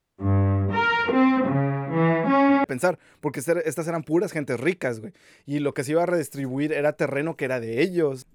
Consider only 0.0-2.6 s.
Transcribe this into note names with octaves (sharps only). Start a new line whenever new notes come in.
G2
A#4
C4
C#3
E3
C#4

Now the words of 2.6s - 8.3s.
pensar, porque este- estas eran puras gentes ricas, güey. Y lo que se iba a redistribuir era terreno que era de ellos.